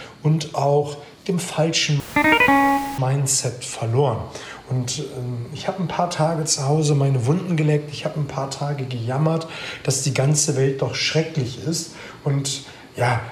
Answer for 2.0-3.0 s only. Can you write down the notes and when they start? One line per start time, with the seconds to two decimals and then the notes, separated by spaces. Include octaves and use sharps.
2.16 D4
2.24 D#4
2.32 A#4
2.40 B4
2.48 C#4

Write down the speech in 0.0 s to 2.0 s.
und auch dem falschen